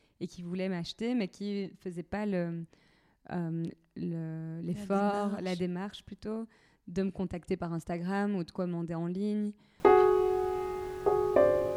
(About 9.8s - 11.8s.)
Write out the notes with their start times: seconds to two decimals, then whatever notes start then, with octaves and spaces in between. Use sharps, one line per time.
9.85 F#4 G#4
11.06 F#4 G#4
11.36 C5 D5